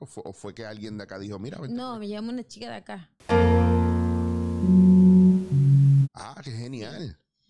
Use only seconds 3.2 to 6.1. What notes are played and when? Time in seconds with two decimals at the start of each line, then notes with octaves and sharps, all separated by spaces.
3.29 F2 A#3
4.63 F#3
5.52 C#3